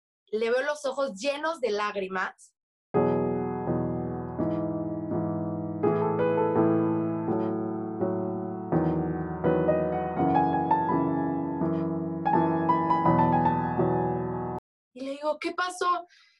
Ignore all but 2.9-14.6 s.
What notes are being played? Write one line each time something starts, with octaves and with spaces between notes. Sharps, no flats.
E2 B2 F#3 G#4
E2 B2 F#3
G#2 E3
G#2 E3
A2 E3 G#4
A4
B4
A4
A2 E3 A4
A2 F#3
A2 F#3
E2 D#3 F#3
E2 D#3 F#3 B4
D#5
F#5
F#2 C#3 E3 F#5
F#5
G#5
G#5
A5
F#2 C#3 E3 B5
F#2 E3
G#5
F#2 E3 A5
B5
B5
E2 B2 F#3 B5
A5
G#5
A5
E2 B2 F#3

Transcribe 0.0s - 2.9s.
le veo los ojos llenos de lágrimas